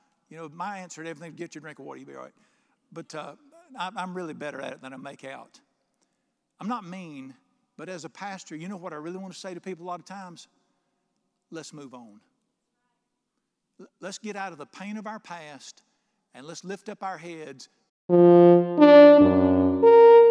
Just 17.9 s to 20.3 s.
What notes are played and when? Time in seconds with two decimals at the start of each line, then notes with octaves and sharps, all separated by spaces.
18.10 F3
18.79 D4
19.21 F#2
19.83 A#4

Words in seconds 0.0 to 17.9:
You know, my answer to everything is get your drink of water, you'll be all right. But uh, I'm really better at it than I make out. I'm not mean, but as a pastor, you know what I really want to say to people a lot of times? Let's move on. Let's get out of the pain of our past and let's lift up our heads